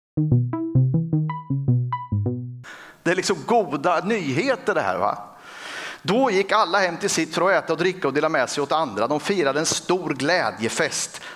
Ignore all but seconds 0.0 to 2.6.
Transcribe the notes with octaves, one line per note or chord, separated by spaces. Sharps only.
D#3
B2
E4
C3
E3
D#3
B5
C#3
B2
B5
G#2
B2